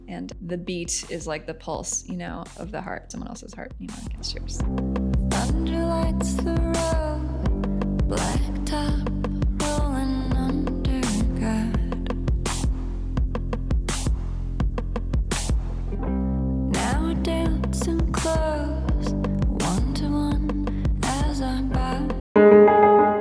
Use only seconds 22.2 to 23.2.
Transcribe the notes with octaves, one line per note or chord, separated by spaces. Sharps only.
G#3
G#3
G#4
G#4
G#3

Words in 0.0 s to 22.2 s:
And the beat is like the pulse, you know, of the heart, someone else's heart, you know, it's yours. Thunder lights the road, black